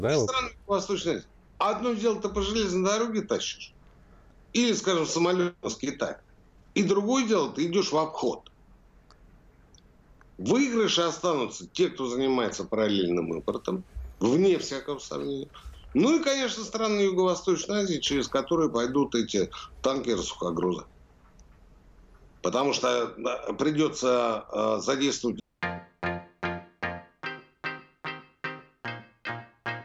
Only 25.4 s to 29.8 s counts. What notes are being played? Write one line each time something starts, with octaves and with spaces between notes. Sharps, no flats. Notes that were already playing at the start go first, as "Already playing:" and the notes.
F2 F3 A#3 F4 A#4
F2 F3 A#3 F4 A#4
F2 F3 A#3 F4 A#4
F2 F3 A#3 F4 A#4
D#3 C4 G4 C5
D#3 C4 G4 C5
D#3 C4 G4 C5
D#3 C4 G4 C5
A#2 A#3 D#4 C5
A#2 A#3 D#4 C5
A#2 A#3 D#4 C5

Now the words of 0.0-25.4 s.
да? Страны Восточной Азии. Одно дело ты по железной дороге тащишь. Или, скажем, самолет с Китая. И другое дело, ты идешь в обход. Выигрыши останутся те, кто занимается параллельным импортом, вне всякого сомнения. Ну и, конечно, страны Юго-Восточной Азии, через которые пойдут эти танкеры сухогруза. Потому что придется э, задействовать